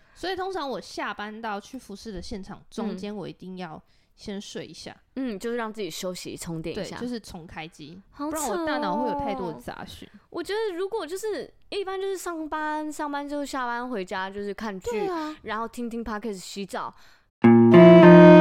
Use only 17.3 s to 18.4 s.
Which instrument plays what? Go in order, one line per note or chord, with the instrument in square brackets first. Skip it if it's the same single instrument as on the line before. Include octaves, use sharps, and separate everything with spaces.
[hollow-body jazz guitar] A#2
[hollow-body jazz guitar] F3 [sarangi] E4
[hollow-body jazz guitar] F3 [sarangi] D#4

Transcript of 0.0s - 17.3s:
所以通常我下班到去服饰的现场中间，我一定要。先睡一下，嗯，就是让自己休息充电一下，就是重开机，喔，不然我大脑会有太多的杂讯。我觉得如果就是一般就是上班，上班之后下班回家就是看剧，啊，然后听听 Podcast 洗澡，